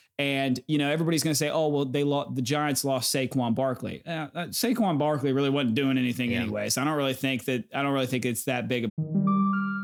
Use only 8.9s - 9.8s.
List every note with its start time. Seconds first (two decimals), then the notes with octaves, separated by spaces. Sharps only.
8.98 D#3
9.15 G3
9.27 D6
9.53 F6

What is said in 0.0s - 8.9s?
and you know, everybody's going to say, oh, well, they lost. The Giants lost Saquon Barkley. Uh, uh, Saquon Barkley really wasn't doing anything Yeah. anyway, so I don't really think that I don't really think it's that big of